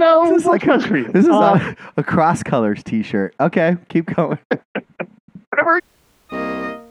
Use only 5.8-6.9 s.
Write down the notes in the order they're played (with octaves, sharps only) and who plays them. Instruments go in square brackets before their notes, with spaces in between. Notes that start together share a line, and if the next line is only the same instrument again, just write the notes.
[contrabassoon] C2 [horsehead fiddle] A#3 D#5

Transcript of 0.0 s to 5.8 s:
know, This is like for you. this is Uh, a, a cross colors t-shirt okay keep going whatever